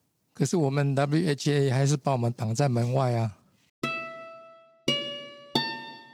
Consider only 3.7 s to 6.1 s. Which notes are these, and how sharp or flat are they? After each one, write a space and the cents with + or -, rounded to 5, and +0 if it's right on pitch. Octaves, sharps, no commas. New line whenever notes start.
E5 +0
D5 -40
A5 +45